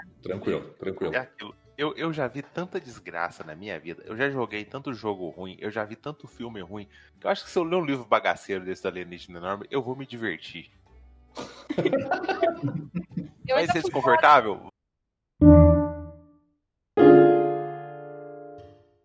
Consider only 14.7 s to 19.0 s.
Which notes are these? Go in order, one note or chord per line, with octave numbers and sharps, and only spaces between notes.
E2 D#3 D4
D3 F4 G#4